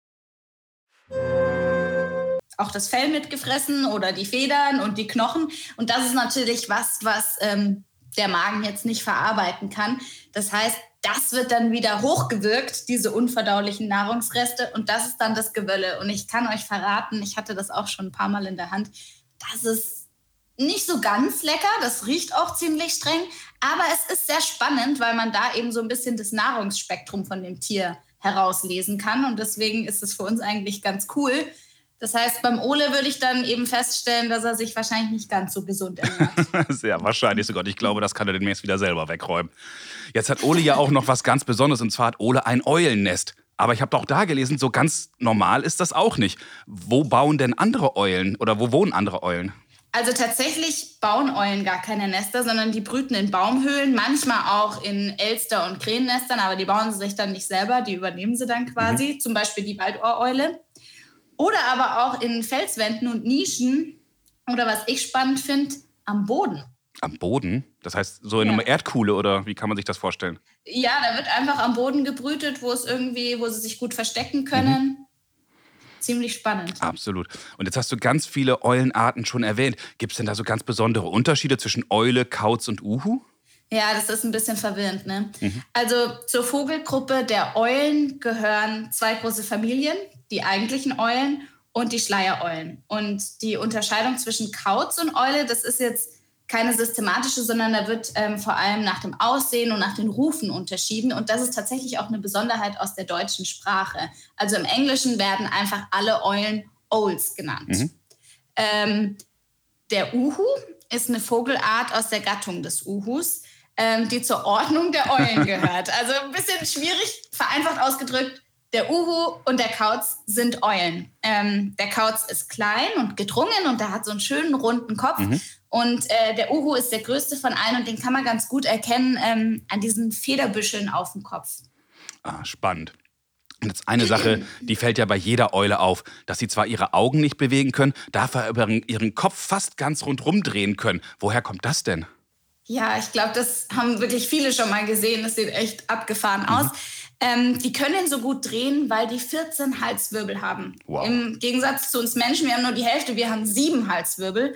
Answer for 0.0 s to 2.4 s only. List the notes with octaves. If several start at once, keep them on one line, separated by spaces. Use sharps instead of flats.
F2 B2 D3 C5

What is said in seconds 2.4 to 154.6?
auch das Fell mitgefressen oder die Federn und die Knochen. Und das ist natürlich was, was ähm, der Magen jetzt nicht verarbeiten kann. Das heißt, das wird dann wieder hochgewirkt, diese unverdaulichen Nahrungsreste. Und das ist dann das Gewölle. Und ich kann euch verraten, ich hatte das auch schon ein paar Mal in der Hand, das ist nicht so ganz lecker, das riecht auch ziemlich streng, aber es ist sehr spannend, weil man da eben so ein bisschen das Nahrungsspektrum von dem Tier herauslesen kann. Und deswegen ist es für uns eigentlich ganz cool, das heißt, beim Ole würde ich dann eben feststellen, dass er sich wahrscheinlich nicht ganz so gesund ernährt. Sehr wahrscheinlich sogar. Ich glaube, das kann er demnächst wieder selber wegräumen. Jetzt hat Ole ja auch noch was ganz Besonderes und zwar hat Ole ein Eulennest. Aber ich habe doch da gelesen, so ganz normal ist das auch nicht. Wo bauen denn andere Eulen oder wo wohnen andere Eulen? Also tatsächlich bauen Eulen gar keine Nester, sondern die brüten in Baumhöhlen, manchmal auch in Elster- und Krähennestern, aber die bauen sie sich dann nicht selber, die übernehmen sie dann quasi, mhm. zum Beispiel die Waldohreule. Oder aber auch in Felswänden und Nischen. Oder was ich spannend finde, am Boden. Am Boden? Das heißt, so in ja. einer Erdkuhle oder wie kann man sich das vorstellen? Ja, da wird einfach am Boden gebrütet, wo es irgendwie, wo sie sich gut verstecken können. Mhm. Ziemlich spannend. Absolut. Und jetzt hast du ganz viele Eulenarten schon erwähnt. Gibt es denn da so ganz besondere Unterschiede zwischen Eule, Kauz und Uhu? Ja, das ist ein bisschen verwirrend. Ne? Mhm. Also zur Vogelgruppe der Eulen gehören zwei große Familien, die eigentlichen Eulen und die Schleiereulen. Und die Unterscheidung zwischen Kauz und Eule, das ist jetzt keine systematische, sondern da wird ähm, vor allem nach dem Aussehen und nach den Rufen unterschieden. Und das ist tatsächlich auch eine Besonderheit aus der deutschen Sprache. Also im Englischen werden einfach alle Eulen Owls genannt. Mhm. Ähm, der Uhu ist eine Vogelart aus der Gattung des Uhus ähm, die zur Ordnung der Eulen gehört. Also ein bisschen schwierig, vereinfacht ausgedrückt. Der Uhu und der Kauz sind Eulen. Ähm, der Kauz ist klein und gedrungen und der hat so einen schönen runden Kopf. Mhm. Und äh, der Uhu ist der größte von allen und den kann man ganz gut erkennen ähm, an diesen Federbüscheln auf dem Kopf. Ah, spannend. Und jetzt eine Sache, die fällt ja bei jeder Eule auf, dass sie zwar ihre Augen nicht bewegen können, dafür aber ihren Kopf fast ganz rundrum drehen können. Woher kommt das denn? Ja, ich glaube, das haben wirklich viele schon mal gesehen. Das sieht echt abgefahren mhm. Ähm, die können so gut drehen, weil die 14 Halswirbel haben. Wow. Im Gegensatz zu uns Menschen, wir haben nur die Hälfte, wir haben sieben Halswirbel.